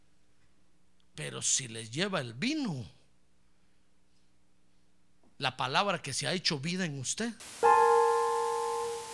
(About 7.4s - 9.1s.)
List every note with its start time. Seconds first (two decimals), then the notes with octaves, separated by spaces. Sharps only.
7.63 A#4 G#5 A5 C6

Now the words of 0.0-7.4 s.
Pero si les lleva el vino, la palabra que se ha hecho vida en usted,